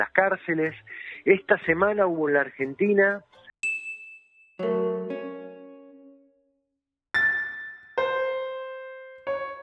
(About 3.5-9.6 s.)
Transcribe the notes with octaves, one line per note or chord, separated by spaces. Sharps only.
E7
F#3 A3 A#4 C#5
C#4
A6
C5
C#5